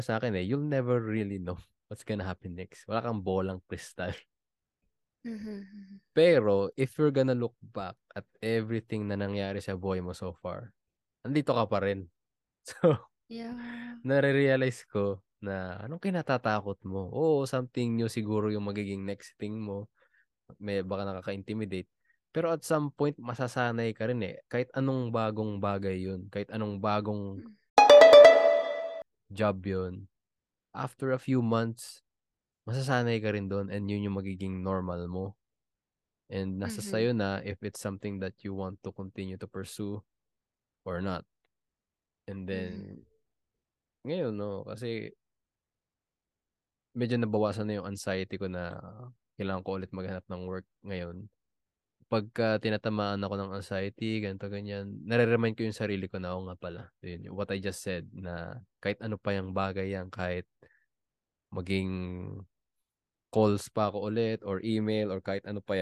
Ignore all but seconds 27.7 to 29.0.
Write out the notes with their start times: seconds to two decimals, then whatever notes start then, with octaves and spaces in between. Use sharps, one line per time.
27.78 G#5
27.90 D5
28.01 E5
28.13 D5
28.25 E5